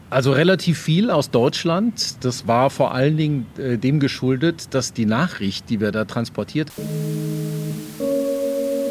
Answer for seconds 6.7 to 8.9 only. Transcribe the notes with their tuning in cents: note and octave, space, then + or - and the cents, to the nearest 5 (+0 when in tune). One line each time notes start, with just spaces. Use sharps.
D#3 +0 A3 -45 D#4 -10
A#3 +0 C#4 +0 C#5 +0